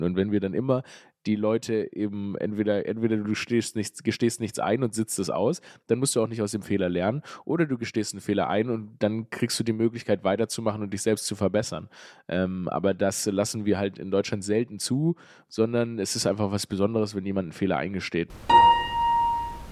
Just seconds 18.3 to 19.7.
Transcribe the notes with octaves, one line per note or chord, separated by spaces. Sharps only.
A#5